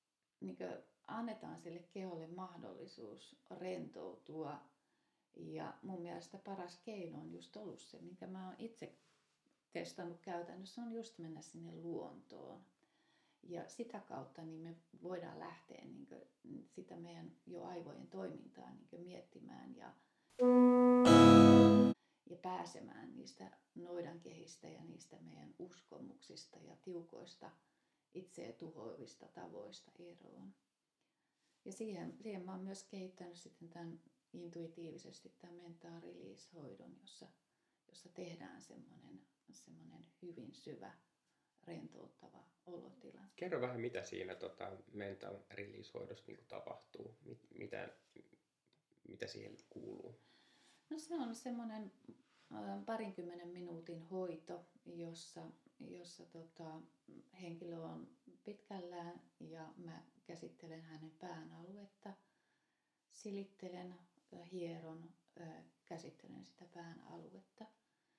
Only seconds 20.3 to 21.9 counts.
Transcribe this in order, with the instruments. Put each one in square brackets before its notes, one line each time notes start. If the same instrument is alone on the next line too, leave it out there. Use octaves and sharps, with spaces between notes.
[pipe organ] B3
[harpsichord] G#2 C#3 E4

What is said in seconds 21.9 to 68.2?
ja pääsemään niistä noidankehistä ja niistä meidän uskomuksista ja tiukoista itseä tuhoavista tavoista eroon. Ja siihen, siihen mä oon myös kehittänyt sitten tämän intuitiivisesti tämän mental release-hoidon, jossa, jossa tehdään semmoinen, semmoinen hyvin syvä rentouttava olotila. Kerro vähän, mitä siinä tota, mental release-hoidossa niin tapahtuu, mit, mitä, mitä siihen kuuluu? No se on semmoinen parinkymmenen minuutin hoito, jossa, jossa tota, henkilö on pitkällään ja mä käsittelen hänen pään aluetta, silittelen, hieron käsittelen sitä pään aluetta.